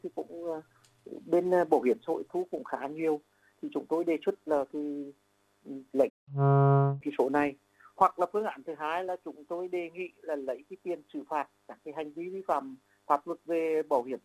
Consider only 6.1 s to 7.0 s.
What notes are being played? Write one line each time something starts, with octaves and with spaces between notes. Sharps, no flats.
C#3